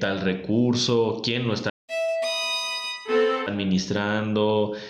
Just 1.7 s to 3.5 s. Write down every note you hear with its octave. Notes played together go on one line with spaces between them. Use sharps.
E5
B5 D#6
B3 C4 A4